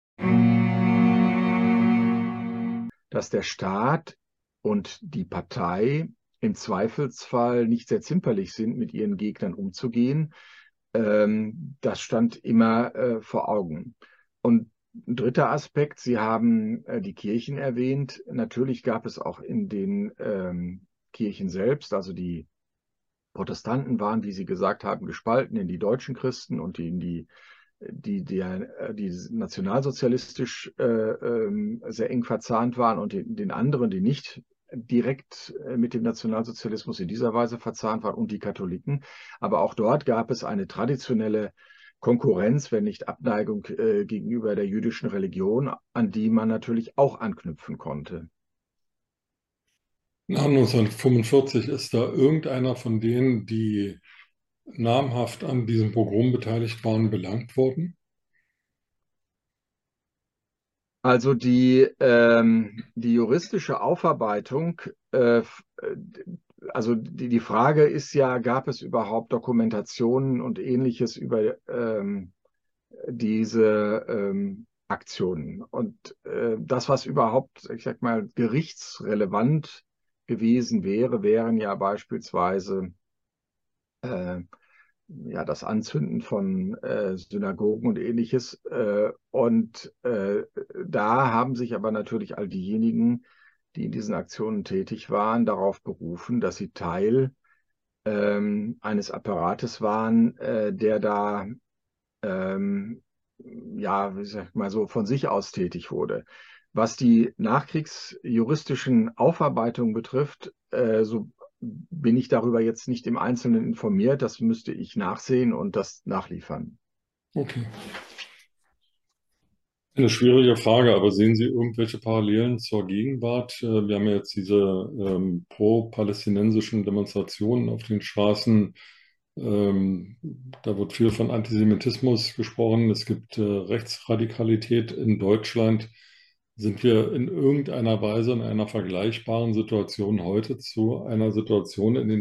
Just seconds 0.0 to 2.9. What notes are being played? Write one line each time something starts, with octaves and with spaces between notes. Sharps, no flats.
A#2 F#3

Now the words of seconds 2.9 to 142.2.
dass der Staat und die Partei im Zweifelsfall nicht sehr zimperlich sind, mit ihren Gegnern umzugehen. Ähm, das stand immer äh, vor Augen. Und ein dritter Aspekt, Sie haben äh, die Kirchen erwähnt. Natürlich gab es auch in den ähm, Kirchen selbst, also die Protestanten waren, wie Sie gesagt haben, gespalten in die deutschen Christen und in die die, die, die nationalsozialistisch äh, ähm, sehr eng verzahnt waren und den, den anderen, die nicht direkt äh, mit dem Nationalsozialismus in dieser Weise verzahnt waren und die Katholiken. Aber auch dort gab es eine traditionelle Konkurrenz, wenn nicht Abneigung äh, gegenüber der jüdischen Religion, an die man natürlich auch anknüpfen konnte. Nach 1945 ist da irgendeiner von denen, die namhaft an diesem Pogrom beteiligt waren, belangt worden? Also die, ähm, die juristische Aufarbeitung, äh, also die, die Frage ist ja, gab es überhaupt Dokumentationen und ähnliches über ähm, diese ähm, Aktionen? Und äh, das, was überhaupt, ich sag mal, gerichtsrelevant gewesen wäre, wären ja beispielsweise äh, ja, das Anzünden von äh, Synagogen und ähnliches. Äh, und äh, da haben sich aber natürlich all diejenigen, die in diesen Aktionen tätig waren, darauf berufen, dass sie Teil ähm, eines Apparates waren, äh, der da, ähm, ja, wie sag ich mal so, von sich aus tätig wurde. Was die nachkriegsjuristischen Aufarbeitungen betrifft, äh, so bin ich darüber jetzt nicht im Einzelnen informiert. Das müsste ich nachsehen und das nachliefern. Okay. Eine schwierige Frage, aber sehen Sie irgendwelche Parallelen zur Gegenwart? Äh, wir haben ja jetzt diese ähm, pro-palästinensischen Demonstrationen auf den Straßen. Ähm, da wird viel von Antisemitismus gesprochen. Es gibt äh, Rechtsradikalität in Deutschland. Sind wir in irgendeiner Weise in einer vergleichbaren Situation heute zu einer Situation in den